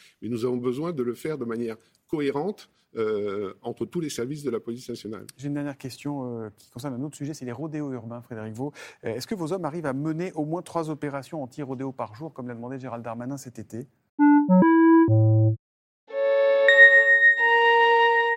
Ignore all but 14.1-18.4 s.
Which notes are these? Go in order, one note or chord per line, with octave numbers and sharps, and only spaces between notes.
D4
F#3
E4
A2
A4 C#5
A#6
A#4 A#5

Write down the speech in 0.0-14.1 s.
mais nous avons besoin de le faire de manière cohérente entre tous les services de la police nationale. J'ai une dernière question qui concerne un autre sujet, c'est les rodéos urbains, Frédéric Vaux. Est-ce que vos hommes arrivent à mener au moins trois opérations anti-rodéo par jour, comme l'a demandé Gérald Darmanin cet été?